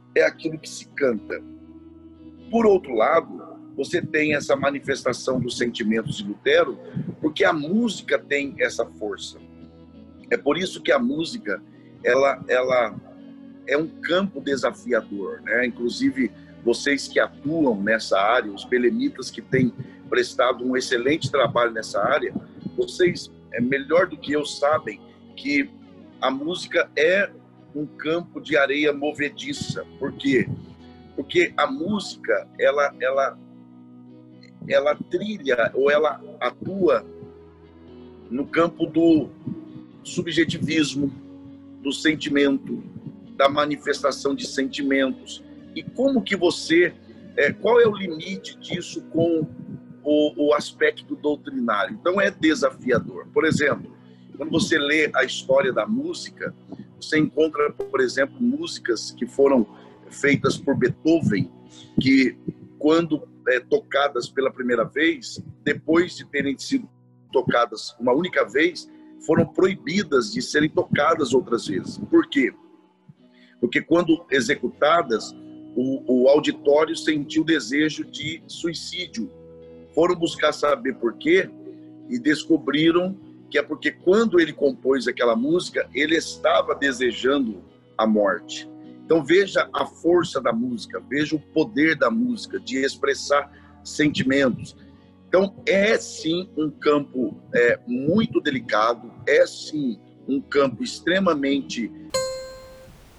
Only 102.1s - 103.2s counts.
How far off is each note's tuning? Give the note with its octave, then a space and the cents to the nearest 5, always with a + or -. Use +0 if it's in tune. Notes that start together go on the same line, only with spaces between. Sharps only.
C5 +0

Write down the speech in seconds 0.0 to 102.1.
é aquilo que se canta. Por outro lado, você tem essa manifestação dos sentimentos de Lutero, porque a música tem essa força. É por isso que a música ela, ela é um campo desafiador, né? Inclusive vocês que atuam nessa área, os belemitas que têm prestado um excelente trabalho nessa área, vocês é melhor do que eu sabem que a música é um campo de areia movediça. Por quê? Porque a música, ela, ela, ela trilha ou ela atua no campo do subjetivismo, do sentimento, da manifestação de sentimentos. E como que você, é, qual é o limite disso com o, o aspecto doutrinário? Então é desafiador. Por exemplo, quando você lê a história da música, você encontra, por exemplo, músicas que foram feitas por Beethoven, que quando é, tocadas pela primeira vez, depois de terem sido tocadas uma única vez, foram proibidas de serem tocadas outras vezes. Por quê? Porque quando executadas, o, o auditório sentiu desejo de suicídio. Foram buscar saber por quê e descobriram que é porque quando ele compôs aquela música, ele estava desejando a morte. Então veja a força da música, veja o poder da música de expressar sentimentos. Então é sim um campo é, muito delicado, é sim um campo extremamente